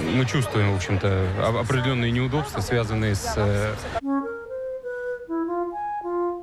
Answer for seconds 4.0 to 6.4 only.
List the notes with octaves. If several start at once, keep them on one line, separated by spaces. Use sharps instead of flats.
C#4
A#4
C5
B4
E4
F4
G#5
F4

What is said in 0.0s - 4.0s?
Мы чувствуем, в общем-то, определенные неудобства, связанные с э,